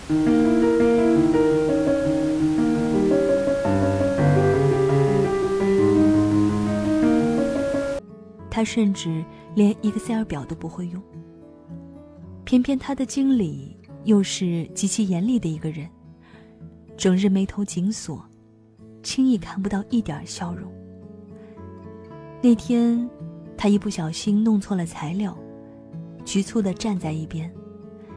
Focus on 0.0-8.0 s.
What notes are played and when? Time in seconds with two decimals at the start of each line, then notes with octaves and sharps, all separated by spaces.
0.09 D#3
0.26 A#3
0.44 E4
0.62 A#4
0.80 A#3
0.98 E4
1.16 D#3
1.34 A#4
1.51 D#3
1.69 C#4
1.87 C#4
2.05 D#3
2.22 D#3
2.40 D#3
2.58 A#3
2.76 D#3
2.94 G3
3.11 C#4
3.29 C#4
3.47 C#4
3.65 G2
3.82 C#4
4.00 C#4
4.18 G1
4.36 G4
4.53 C#3
4.71 G4
4.89 C#3
5.07 G3
5.24 G4
5.42 G4
5.60 G3
5.78 G#2
5.95 D#4
6.14 G#2
6.31 G#2
6.49 G#2
6.67 D#4
6.85 D#4
7.02 A#3
7.20 D#3
7.38 C#4
7.55 C#4
7.74 C#4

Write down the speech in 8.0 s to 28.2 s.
他甚至 连 Excel 表都不会用。偏偏他的经理又是极其严厉的一个人，整日眉头紧锁，轻易看不到一点笑容。那天，他一不小心弄错了材料，局促地站在一边。